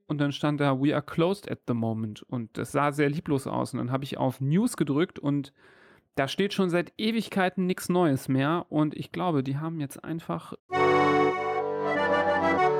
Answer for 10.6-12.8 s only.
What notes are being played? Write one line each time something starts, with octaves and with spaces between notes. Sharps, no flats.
G2 D3 F#3 F#4 F#5
G2 D3 G3
E5
F#2 E3 G3 D4 D5
D4 D5
D4 D5
E4 E5
D3 F#3 F#4 F#5